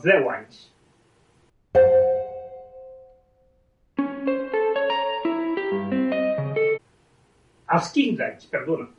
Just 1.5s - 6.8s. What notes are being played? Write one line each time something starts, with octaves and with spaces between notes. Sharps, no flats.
C5 F#5
C#4
C5
A4
C#5
A#5
E4
G4
G2
C4
D#5
C#3
A4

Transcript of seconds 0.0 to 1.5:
10 anys.